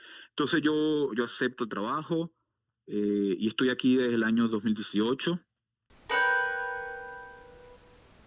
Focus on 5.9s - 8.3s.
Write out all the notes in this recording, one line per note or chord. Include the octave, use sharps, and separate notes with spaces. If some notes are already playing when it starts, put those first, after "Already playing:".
A#4 B4 C#5 G5